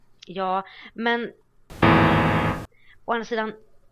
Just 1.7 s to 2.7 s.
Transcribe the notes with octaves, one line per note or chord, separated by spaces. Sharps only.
G#1 E2 A2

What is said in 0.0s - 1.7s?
Ja, men